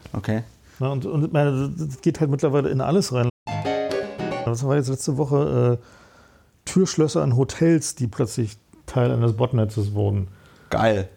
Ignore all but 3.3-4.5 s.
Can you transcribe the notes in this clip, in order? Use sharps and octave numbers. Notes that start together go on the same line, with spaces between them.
G#2 D#3 G#3 B3 F5 A5
C#4 G#4 C5 D5 D#5 F#5
E4 F#4 G4 B4 C#5
G#3
C3 E3 G3 G#3 D#4 F#4
B2 D4 C#5 G5